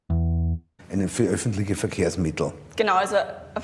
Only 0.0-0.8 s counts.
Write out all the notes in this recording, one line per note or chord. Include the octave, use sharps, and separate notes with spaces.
E2